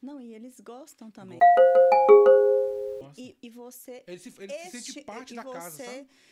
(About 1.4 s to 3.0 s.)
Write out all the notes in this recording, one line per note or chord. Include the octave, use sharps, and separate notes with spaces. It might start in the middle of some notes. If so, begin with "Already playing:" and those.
F5
C5
C5
G#5
G#4
C5